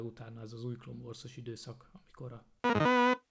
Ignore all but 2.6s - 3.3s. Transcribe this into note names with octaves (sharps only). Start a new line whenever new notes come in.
B3
A#3
G#2
D#3
B3